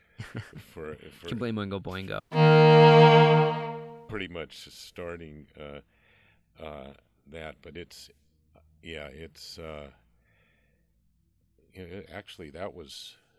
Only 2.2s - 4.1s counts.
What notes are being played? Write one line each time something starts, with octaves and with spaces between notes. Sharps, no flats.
D#3 A#3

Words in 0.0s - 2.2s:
for for Can blame Oingo Boingo.